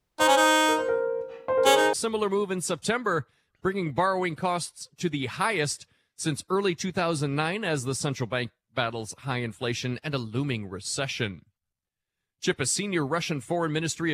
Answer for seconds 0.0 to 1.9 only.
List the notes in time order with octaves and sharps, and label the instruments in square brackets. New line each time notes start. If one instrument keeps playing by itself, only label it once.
[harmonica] D#4 [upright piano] C5
[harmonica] C#4
D#4
[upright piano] A#4
C5
A#4
C5
A#4
[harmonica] C#4 [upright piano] G#4
[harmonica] D#4